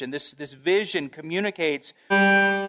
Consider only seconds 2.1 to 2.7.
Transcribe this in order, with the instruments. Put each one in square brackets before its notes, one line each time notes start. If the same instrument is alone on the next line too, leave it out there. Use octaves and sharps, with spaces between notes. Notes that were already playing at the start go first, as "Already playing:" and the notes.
Already playing: [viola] G3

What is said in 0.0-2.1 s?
And this, this vision communicates